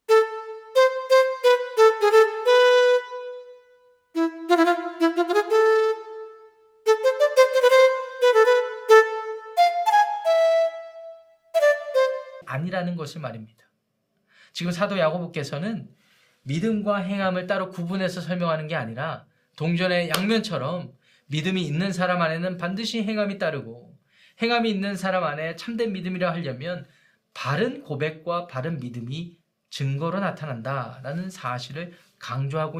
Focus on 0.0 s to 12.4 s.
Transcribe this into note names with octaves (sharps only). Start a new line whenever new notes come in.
A4
C5
C5
B4
A4
G#4
A4
B4
E4
F4
E4
F4
E4
F4
F4
G#4
A4
A4
C5
D5
C5
C5
B4
C5
B4
A4
B4
A4
F5
A5
G#5
E5
E5
D5
C5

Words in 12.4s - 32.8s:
아니라는 것을 말입니다. 지금 사도 야고보께서는 믿음과 행함을 따로 구분해서 설명하는 게 아니라 동전의 양면처럼 믿음이 있는 사람 안에는 반드시 행함이 따르고 행함이 있는 사람 안에 참된 믿음이라 하려면 바른 고백과 바른 믿음이 증거로 나타난다라는 사실을 강조하고